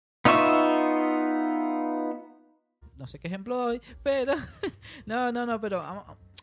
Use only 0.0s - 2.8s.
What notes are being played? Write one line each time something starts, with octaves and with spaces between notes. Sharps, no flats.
B3 D#4 F4 E5 C#6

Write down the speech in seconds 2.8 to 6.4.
no sé qué ejemplo doy, pero no, no, no, pero